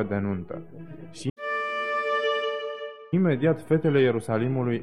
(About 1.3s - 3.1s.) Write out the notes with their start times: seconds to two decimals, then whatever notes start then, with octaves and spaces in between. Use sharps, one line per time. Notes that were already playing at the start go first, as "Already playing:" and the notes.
1.40 A4 D5